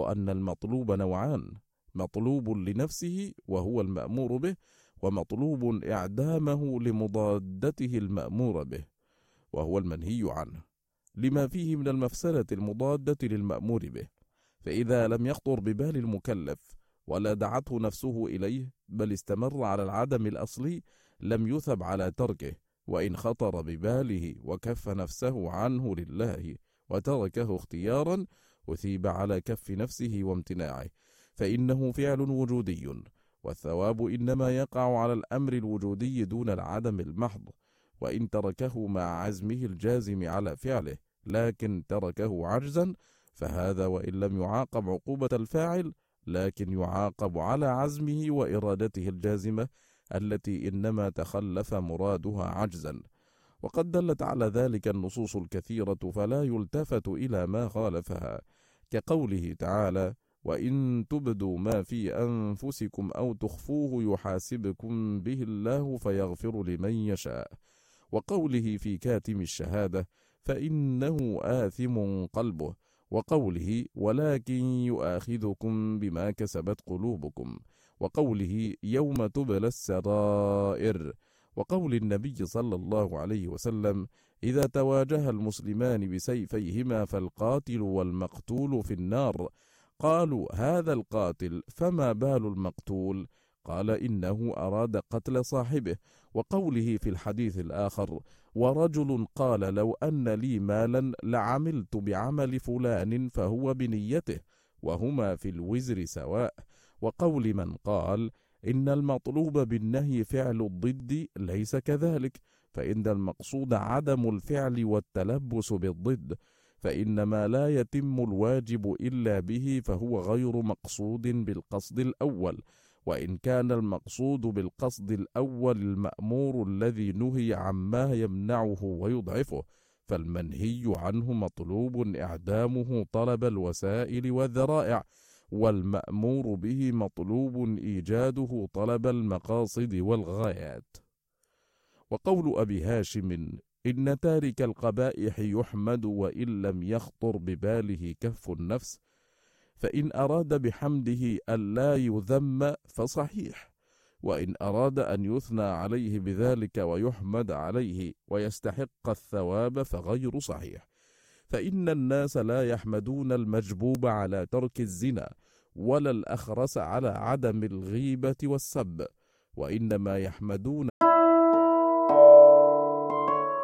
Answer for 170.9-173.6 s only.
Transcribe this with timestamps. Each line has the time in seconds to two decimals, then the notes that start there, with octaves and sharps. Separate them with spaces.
171.01 E4
171.53 A#4
172.09 D3
173.10 C6
173.28 C#5